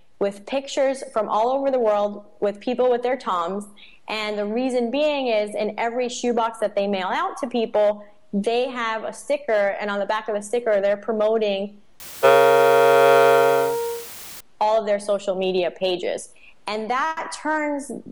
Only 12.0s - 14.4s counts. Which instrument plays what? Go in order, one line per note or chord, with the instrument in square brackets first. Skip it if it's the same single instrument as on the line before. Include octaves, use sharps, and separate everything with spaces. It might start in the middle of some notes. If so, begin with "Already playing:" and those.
[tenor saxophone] C#3 [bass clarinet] A#4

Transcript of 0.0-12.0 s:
with pictures from all over the world with people with their Toms. And the reason being is in every shoebox that they mail out to people, they have a sticker, and on the back of the sticker, they're promoting